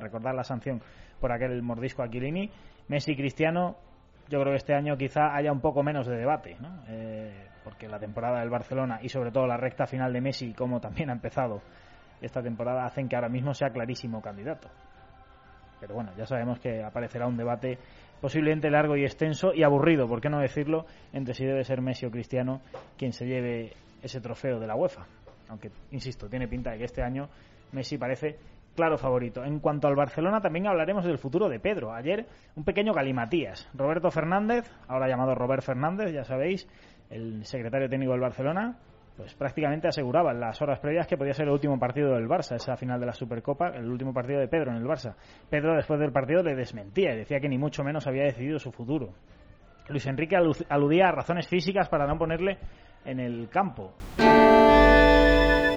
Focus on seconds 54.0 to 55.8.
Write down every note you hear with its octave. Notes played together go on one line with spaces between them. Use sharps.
A3 A#3 D4 G4
G1 B4 A6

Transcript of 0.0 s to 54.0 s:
Recordar la sanción por aquel mordisco a Aquilini. Messi Cristiano, yo creo que este año quizá haya un poco menos de debate, ¿no? Eh, porque la temporada del Barcelona y sobre todo la recta final de Messi, como también ha empezado esta temporada, hacen que ahora mismo sea clarísimo candidato. Pero bueno, ya sabemos que aparecerá un debate posiblemente largo y extenso y aburrido, por qué no decirlo, entre si debe ser Messi o Cristiano quien se lleve ese trofeo de la UEFA. Aunque, insisto, tiene pinta de que este año Messi parece claro favorito. En cuanto al Barcelona, también hablaremos del futuro de Pedro. Ayer, un pequeño galimatías. Roberto Fernández, ahora llamado Robert Fernández, ya sabéis, el secretario técnico del Barcelona, pues prácticamente aseguraba en las horas previas que podía ser el último partido del Barça, esa final de la Supercopa, el último partido de Pedro en el Barça. Pedro después del partido le desmentía y decía que ni mucho menos había decidido su futuro. Luis Enrique aludía a razones físicas para no ponerle en el campo.